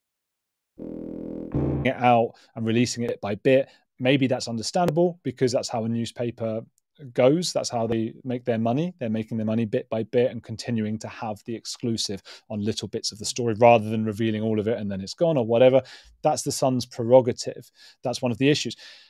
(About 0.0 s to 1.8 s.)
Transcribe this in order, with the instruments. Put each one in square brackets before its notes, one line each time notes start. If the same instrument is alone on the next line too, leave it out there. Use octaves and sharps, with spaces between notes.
[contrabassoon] E1
[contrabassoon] A1 [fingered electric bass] D#2 C#3 D4